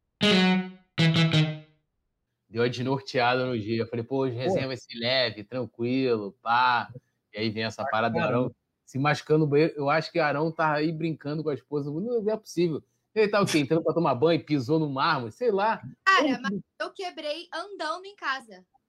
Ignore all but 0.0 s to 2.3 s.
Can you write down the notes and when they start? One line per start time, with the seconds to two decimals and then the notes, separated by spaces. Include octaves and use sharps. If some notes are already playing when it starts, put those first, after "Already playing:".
0.23 G#3
0.31 F#3
0.99 E3
1.16 E3
1.33 D#3